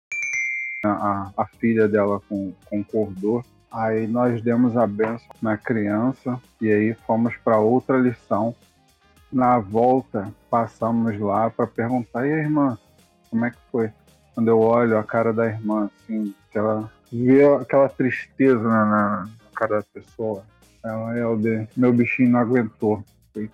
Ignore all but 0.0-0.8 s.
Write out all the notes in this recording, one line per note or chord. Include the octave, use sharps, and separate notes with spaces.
D7
C#7
C7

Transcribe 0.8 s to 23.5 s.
A, a filha dela com, cordor. Aí nós demos a benção na criança e aí fomos para outra lição. Na volta, passamos lá para perguntar: e a irmã, como é que foi? Quando eu olho a cara da irmã, assim, que ela ver aquela tristeza na, na cara da pessoa. Ela é o de meu bichinho não aguentou.